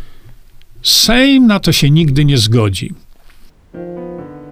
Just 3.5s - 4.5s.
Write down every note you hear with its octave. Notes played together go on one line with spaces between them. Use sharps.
D#3 F3
B3
D3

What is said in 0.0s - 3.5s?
Sejm na to się nigdy nie zgodzi.